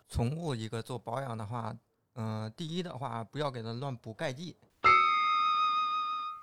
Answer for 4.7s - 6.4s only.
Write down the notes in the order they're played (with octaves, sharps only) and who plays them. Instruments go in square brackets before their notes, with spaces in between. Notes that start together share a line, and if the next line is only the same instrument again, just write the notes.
[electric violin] D#6 [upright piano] E6 C7 C#7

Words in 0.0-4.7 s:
宠物一个做保养的话，嗯，第一的话不要给它乱补钙剂，